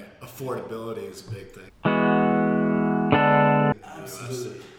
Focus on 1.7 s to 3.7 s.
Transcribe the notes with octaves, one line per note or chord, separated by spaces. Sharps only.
E3 G#3 B3 F#4
D3 G#3 B3 D4 A4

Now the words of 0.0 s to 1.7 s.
Right. Affordability is a big thing.